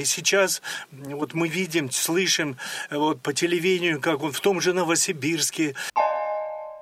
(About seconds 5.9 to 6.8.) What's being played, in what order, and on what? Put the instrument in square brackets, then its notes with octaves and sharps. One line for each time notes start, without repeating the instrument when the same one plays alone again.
[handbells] D5 D#5 F5 G#5 A5 C6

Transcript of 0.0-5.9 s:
И сейчас вот мы видим, слышим э, вот, по телевидению, как вот в том же Новосибирске